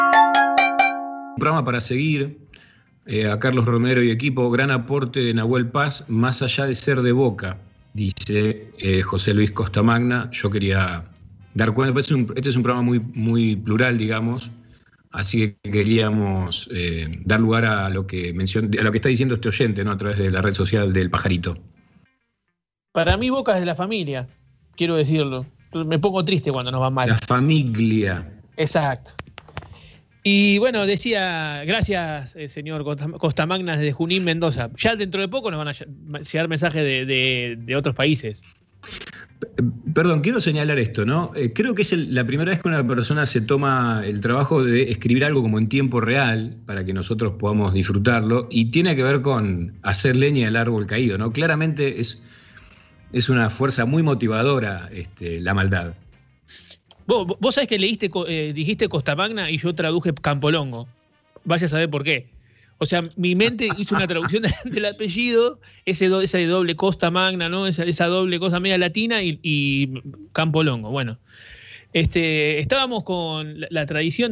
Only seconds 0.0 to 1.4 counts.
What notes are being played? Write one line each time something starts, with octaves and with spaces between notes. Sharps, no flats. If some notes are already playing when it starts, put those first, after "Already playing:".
Already playing: C#4 F4
A5
G#5
G5
G5